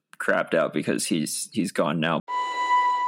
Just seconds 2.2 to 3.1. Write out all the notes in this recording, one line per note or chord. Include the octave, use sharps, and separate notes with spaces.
B5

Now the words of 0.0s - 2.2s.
crapped out because he's he's gone now.